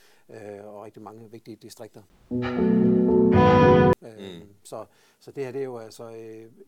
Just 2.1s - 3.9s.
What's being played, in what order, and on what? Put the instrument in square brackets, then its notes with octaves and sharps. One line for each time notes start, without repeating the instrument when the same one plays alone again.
[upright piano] B2
F#3 A3
B2
F#3 A3
[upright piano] G#1 [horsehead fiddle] B3
[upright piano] F#2 C#3 F#3